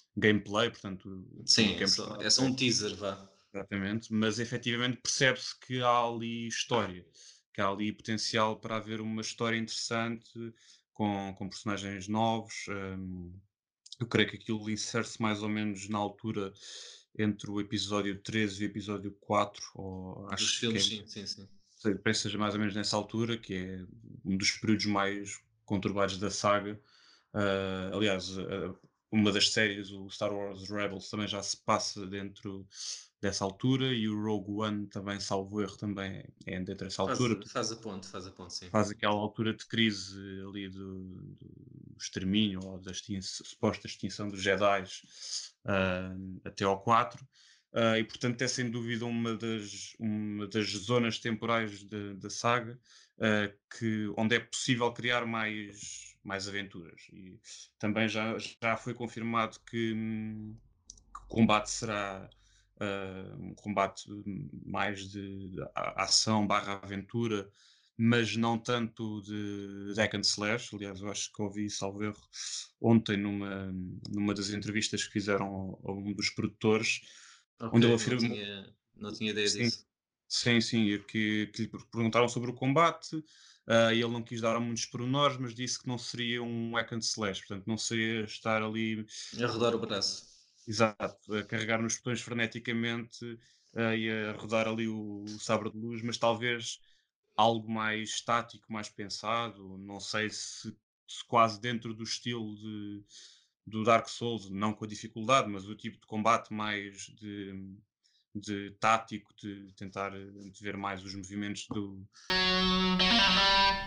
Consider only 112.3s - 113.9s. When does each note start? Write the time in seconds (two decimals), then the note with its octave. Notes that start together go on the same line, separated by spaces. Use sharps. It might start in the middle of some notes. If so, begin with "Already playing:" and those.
Already playing: F#3
113.01 F#3
113.10 A#3
113.19 G3
113.27 F#3
113.37 G3